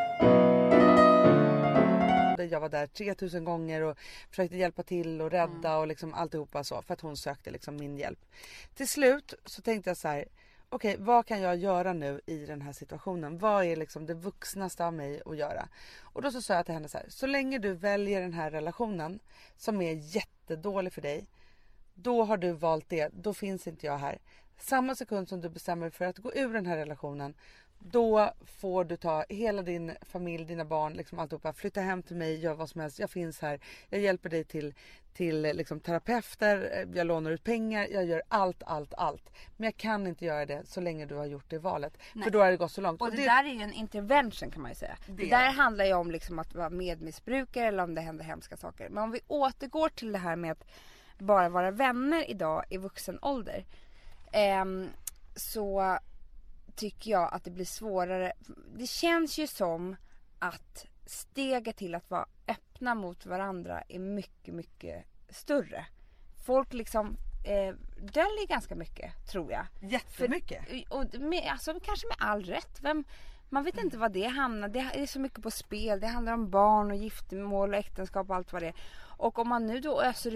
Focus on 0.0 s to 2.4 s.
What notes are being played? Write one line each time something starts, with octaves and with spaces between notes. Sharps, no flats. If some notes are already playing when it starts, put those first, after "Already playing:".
Already playing: F5
B2 F#3 B3 E4
F#3 B3 D4 F4 E5
D#5
E5
D#5
D3 F3 A3 C#4 F4
F5
F#3 A3 C4 E5
F5
F#5
F5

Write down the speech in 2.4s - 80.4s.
det. Jag var där 3000 gånger och försökte hjälpa till och rädda och liksom alltihopa så. För att hon sökte liksom min hjälp. Till slut så tänkte jag så här. Okej, vad kan jag göra nu i den här situationen? Vad är liksom det vuxnaste av mig att göra? Och då så sa jag till henne så här. Så länge du väljer den här relationen som är jättedålig för dig. Då har du valt det. Då finns inte jag här. Samma sekund som du bestämmer dig för att gå ur den här relationen. Då får du ta hela din familj, dina barn, liksom alltihopa. Flytta hem till mig, gör vad som helst. Jag finns här. Jag hjälper dig till, till liksom terapeuter. Jag lånar ut pengar. Jag gör allt, allt, allt. Men jag kan inte göra det så länge du har gjort det valet. För då har det gått så långt. Och det, där är ju en intervention kan man ju säga. Det, Det är där det. handlar ju om liksom att vara medmissbrukare eller om det händer hemska saker. Men om vi återgår till det här med att bara vara vänner idag i vuxen ålder. ehm, så tycker jag att det blir svårare. Det känns ju som att steget till att vara öppna mot varandra är mycket, mycket större. Folk liksom eh, döljer ganska mycket tror jag. Jättemycket. Och med, alltså, kanske med all rätt. Vem, man vet inte vad det hamnar. Det är så mycket på spel. Det handlar om barn och giftermål och äktenskap och allt vad det är. Och om man nu då öser